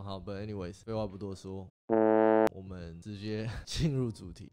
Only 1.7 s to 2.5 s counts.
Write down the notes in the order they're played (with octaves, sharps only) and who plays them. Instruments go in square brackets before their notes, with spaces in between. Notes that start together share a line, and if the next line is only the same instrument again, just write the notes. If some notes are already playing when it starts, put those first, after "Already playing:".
[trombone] A2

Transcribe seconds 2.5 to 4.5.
我我们直接 进入主题。